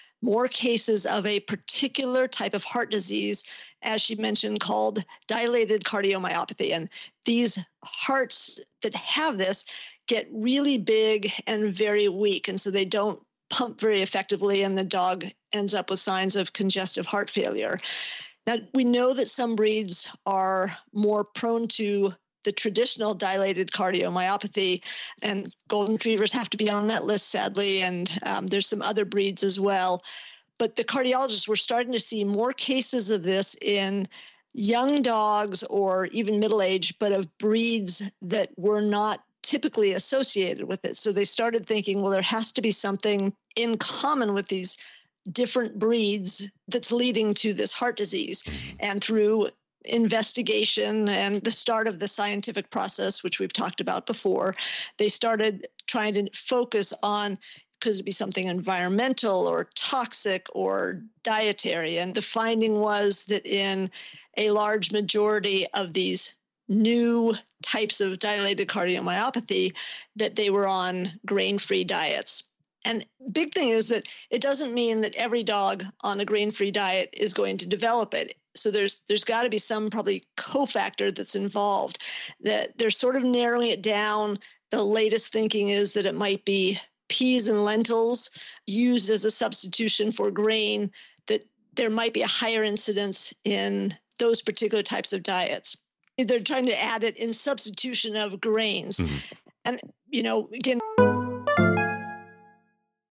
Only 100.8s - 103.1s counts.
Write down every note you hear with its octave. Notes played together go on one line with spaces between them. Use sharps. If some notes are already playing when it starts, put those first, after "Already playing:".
Already playing: A4
G#2 G#3 B3 B4
D5
G#2 F3 A3 F5
G#5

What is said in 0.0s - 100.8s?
more cases of a particular type of heart disease, as she mentioned, called dilated cardiomyopathy. And these hearts that have this get really big and very weak. And so they don't pump very effectively, and the dog ends up with signs of congestive heart failure. Now, we know that some breeds are more prone to the traditional dilated cardiomyopathy, and golden retrievers have to be on that list, sadly, and um, there's some other breeds as well. But the cardiologists were starting to see more cases of this in young dogs or even middle age, but of breeds that were not typically associated with it. So they started thinking, well, there has to be something in common with these different breeds that's leading to this heart disease. And through investigation and the start of the scientific process, which we've talked about before, they started trying to focus on could it be something environmental or toxic or dietary? And the finding was that in a large majority of these new types of dilated cardiomyopathy that they were on grain-free diets. And big thing is that it doesn't mean that every dog on a grain-free diet is going to develop it. So there's there's got to be some probably cofactor that's involved. That they're sort of narrowing it down. The latest thinking is that it might be peas and lentils used as a substitution for grain. That there might be a higher incidence in those particular types of diets they're trying to add it in substitution of grains. Mm-hmm. And, you know, again,